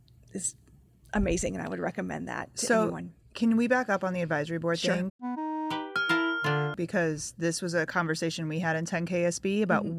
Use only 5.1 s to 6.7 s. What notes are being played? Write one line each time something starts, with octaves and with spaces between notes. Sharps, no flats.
B3
D#4
G4 B4
G#5 F6
E4 A#4 F5 A5
D3 D4 F4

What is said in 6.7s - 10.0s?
Because this was a conversation we had in 10KSB about Mm-hmm.